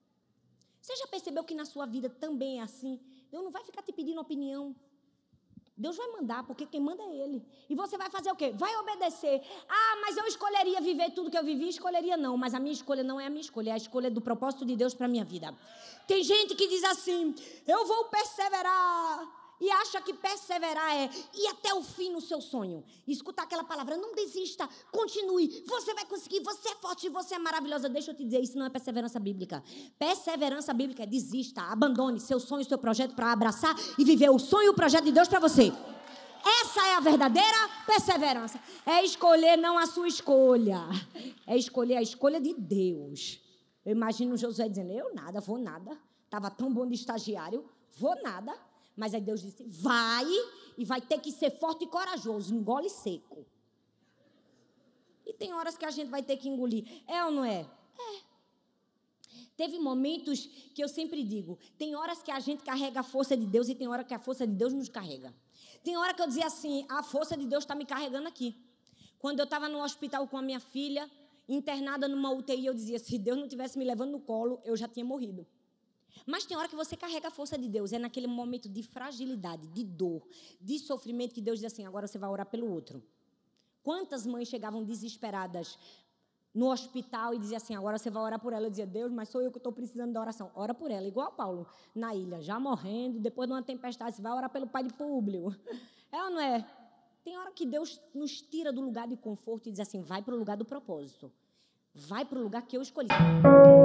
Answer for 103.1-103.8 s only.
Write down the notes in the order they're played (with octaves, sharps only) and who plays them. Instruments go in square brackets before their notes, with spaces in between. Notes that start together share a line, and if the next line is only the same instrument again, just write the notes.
[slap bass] E3
[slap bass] E3 [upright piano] C#4
[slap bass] E3